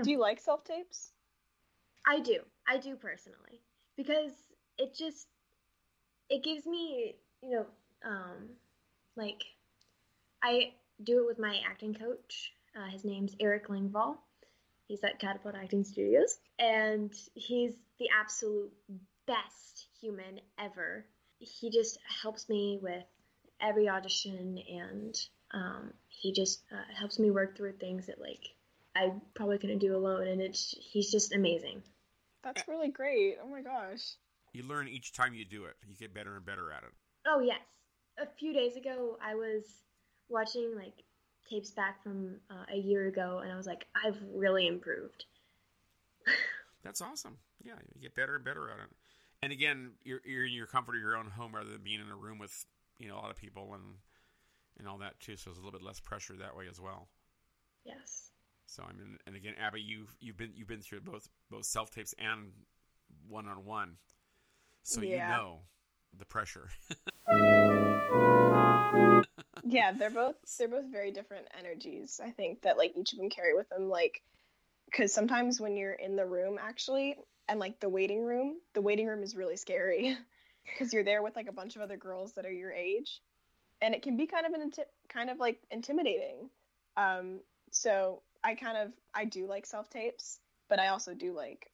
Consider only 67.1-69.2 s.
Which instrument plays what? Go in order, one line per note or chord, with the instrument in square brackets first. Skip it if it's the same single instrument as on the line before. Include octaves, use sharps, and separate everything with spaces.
[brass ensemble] A1 G#2 E3 G#3 E5
D5
C2 B2 A3 D4 F4 B4
G#4
B2 G#3 D4 F4 G#4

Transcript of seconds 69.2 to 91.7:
Yeah, they're both they're both very different energies. I think that like each of them carry with them like because sometimes when you're in the room actually and like the waiting room, the waiting room is really scary because you're there with like a bunch of other girls that are your age, and it can be kind of an inti- kind of like intimidating. Um, so I kind of I do like self tapes, but I also do like